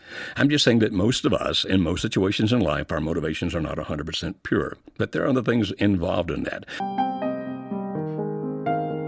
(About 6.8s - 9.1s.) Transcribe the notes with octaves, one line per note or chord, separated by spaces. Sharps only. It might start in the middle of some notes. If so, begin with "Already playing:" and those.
Already playing: C3 G3 G5
C4 G5
C3 D#5
C3
G3
D#3
G#3
C4
D#3 F5
D#3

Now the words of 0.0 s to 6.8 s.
I'm just saying that most of us, in most situations in life, our motivations are not 100% pure. But there are other things involved in that.